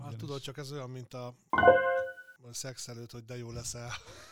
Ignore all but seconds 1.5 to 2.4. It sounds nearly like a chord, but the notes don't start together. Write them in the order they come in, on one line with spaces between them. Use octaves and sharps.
C6 F#6 F5 C5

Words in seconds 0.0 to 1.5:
Hát tudod, csak ez olyan, mint a